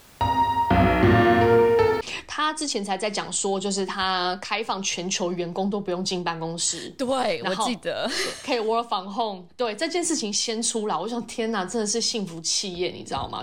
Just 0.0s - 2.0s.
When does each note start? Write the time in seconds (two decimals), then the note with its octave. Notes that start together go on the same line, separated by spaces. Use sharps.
0.21 A#5
0.70 B1
1.03 A#2
1.41 A#4
1.79 A4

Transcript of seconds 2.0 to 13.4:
他之前才在讲说，就是他开放全球员工都不用进办公室。对，我记得 可以 work from home。对，这件事情先出来，我想天哪，真的是幸福企业，你知道吗？